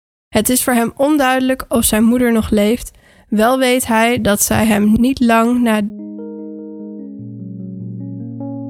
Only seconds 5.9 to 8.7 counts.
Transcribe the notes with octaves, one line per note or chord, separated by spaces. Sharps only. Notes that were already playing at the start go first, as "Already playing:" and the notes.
Already playing: G#3
D#4
A#4
D#4
A#4
G#3
C#4
A#2
F#3
F#3
A#2
C#4
A#3
C#4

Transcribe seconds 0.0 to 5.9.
Het is voor hem onduidelijk of zijn moeder nog leeft, wel weet hij dat zij hem niet lang na